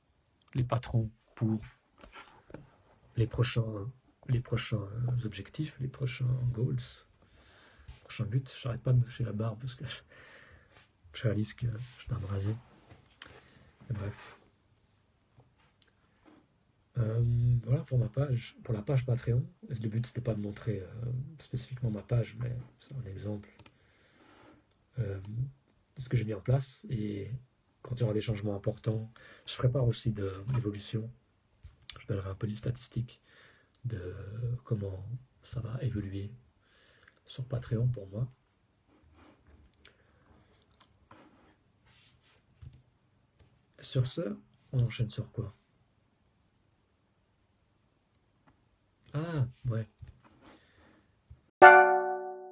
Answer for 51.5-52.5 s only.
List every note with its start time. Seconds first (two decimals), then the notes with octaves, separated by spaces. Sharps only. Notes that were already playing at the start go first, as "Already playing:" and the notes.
51.62 F#4 D5 F5 F#5 A5